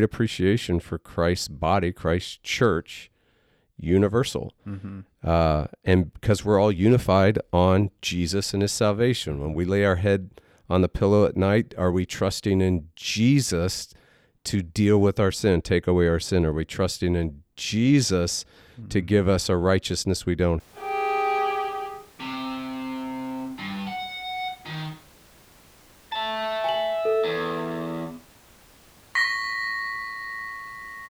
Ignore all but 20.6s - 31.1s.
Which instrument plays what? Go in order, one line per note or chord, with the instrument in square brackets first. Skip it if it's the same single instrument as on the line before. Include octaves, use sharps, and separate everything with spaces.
[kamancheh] G4 G#4
[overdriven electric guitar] C3
G2
F#5
D#3
[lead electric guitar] E5 A5
[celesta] G#5 F#7
A4
[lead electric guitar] E2
[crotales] C#6 A#6 B6